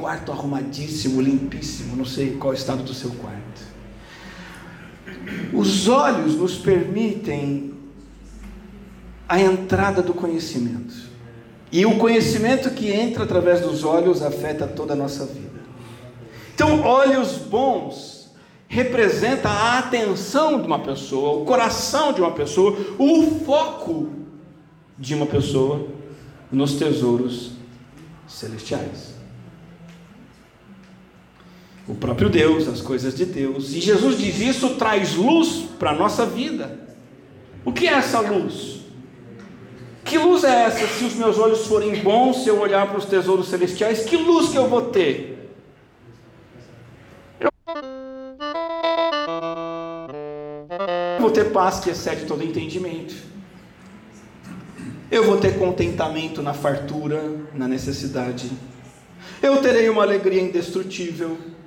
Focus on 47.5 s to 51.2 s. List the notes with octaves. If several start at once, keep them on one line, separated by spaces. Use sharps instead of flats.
E4
D4
C4
D4
E4
E4
E4
E4
D4
E3
E3
E3
C3
D3
F3
G3
F3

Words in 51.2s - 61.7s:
vou ter paz que excede todo entendimento. Eu vou ter contentamento na fartura, na necessidade. Eu terei uma alegria indestrutível.